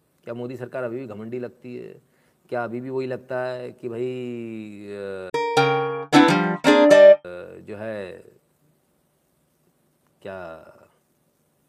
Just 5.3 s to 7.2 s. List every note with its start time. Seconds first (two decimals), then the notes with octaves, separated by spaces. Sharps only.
5.34 A#4
5.57 C#3 A#4 G5
6.13 B3 C4 D4 E4 B4 F#5
6.28 F3 G3
6.64 A#3 C4 D4 G#4
6.90 G3 D5 D#5 A5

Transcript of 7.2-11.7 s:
जो है, क्या